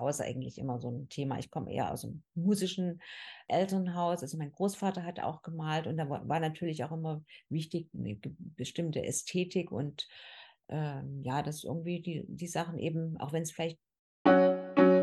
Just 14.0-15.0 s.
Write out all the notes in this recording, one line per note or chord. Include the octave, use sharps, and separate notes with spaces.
F#3 C#4 F#4
F#3 C#4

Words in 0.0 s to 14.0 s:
Hause eigentlich immer so ein Thema. Ich komme eher aus einem musischen Elternhaus, also mein Großvater hat auch gemalt und da war, war natürlich auch immer wichtig eine bestimmte Ästhetik und ähm, ja, dass irgendwie die, die Sachen eben, auch wenn es vielleicht